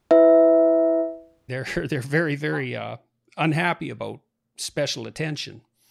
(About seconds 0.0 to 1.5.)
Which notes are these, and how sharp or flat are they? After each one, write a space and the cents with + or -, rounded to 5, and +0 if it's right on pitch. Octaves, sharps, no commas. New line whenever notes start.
E4 +0 B4 +20 E5 -10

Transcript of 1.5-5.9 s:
they're they're very very uh, unhappy about special attention.